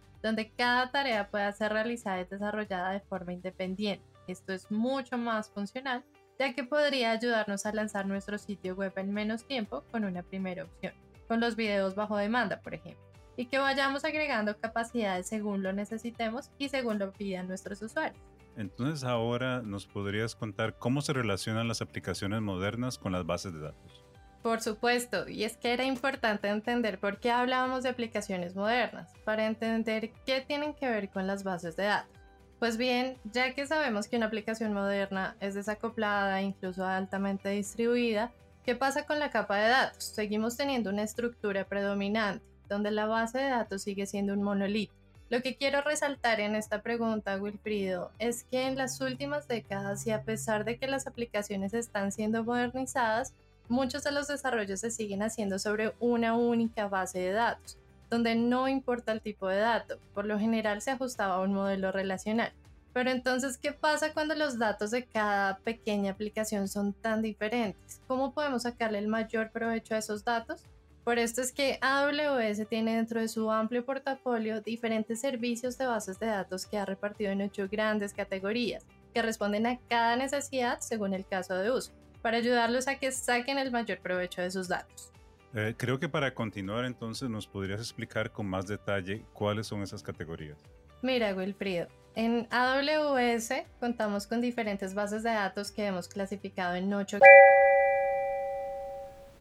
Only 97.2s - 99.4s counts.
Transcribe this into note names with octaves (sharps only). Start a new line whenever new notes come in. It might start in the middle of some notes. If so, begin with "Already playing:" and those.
C#5 G5 G#6 B6 D7